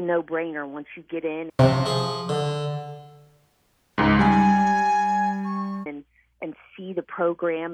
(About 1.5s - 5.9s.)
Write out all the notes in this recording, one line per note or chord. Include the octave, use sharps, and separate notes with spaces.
C3 F3
F3 G#4
D3
C#2 G#2
G3 G#5
C#6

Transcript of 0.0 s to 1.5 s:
a no brainer once you get in